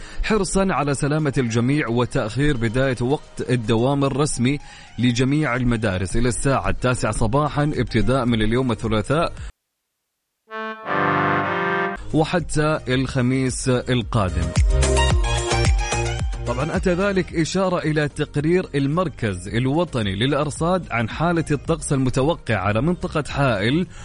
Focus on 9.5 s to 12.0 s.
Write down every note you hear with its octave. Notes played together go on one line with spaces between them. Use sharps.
A3
G2 B2 D3 F3
F3 G3 D#4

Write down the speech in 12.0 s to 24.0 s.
وحتى الخميس القادم. طبعا أتى ذلك إشارة إلى تقرير المركز الوطني للأرصاد عن حالة الطقس المتوقع على منطقة حائل